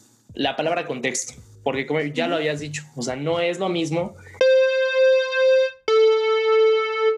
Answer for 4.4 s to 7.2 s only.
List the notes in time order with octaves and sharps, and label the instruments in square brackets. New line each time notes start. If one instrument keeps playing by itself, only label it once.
[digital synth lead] C5
A4